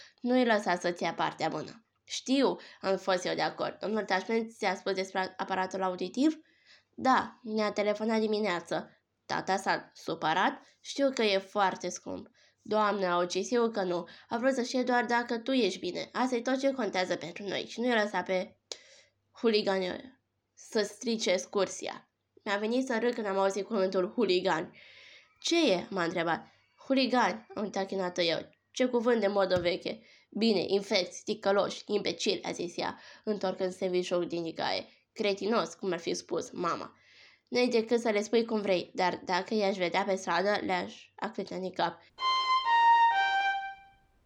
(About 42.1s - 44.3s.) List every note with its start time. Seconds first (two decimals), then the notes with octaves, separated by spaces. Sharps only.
42.20 C6
42.66 A#5
43.12 G5